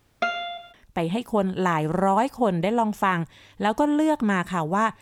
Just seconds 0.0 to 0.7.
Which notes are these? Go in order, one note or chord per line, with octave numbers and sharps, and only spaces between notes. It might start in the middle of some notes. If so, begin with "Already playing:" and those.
F5